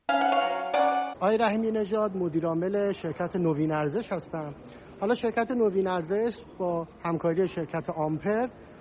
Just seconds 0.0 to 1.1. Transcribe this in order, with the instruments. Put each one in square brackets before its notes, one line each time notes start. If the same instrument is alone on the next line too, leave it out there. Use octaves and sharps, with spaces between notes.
[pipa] C#4 F5
F#5
C#5 F5
F#3
C#4 D5 F#5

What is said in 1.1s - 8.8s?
آقای رحیمی نژاد مدیر عامل شرکت نوین ارزش هستم. حالا شرکت نوین ارزش با همکاری شرکت آمپر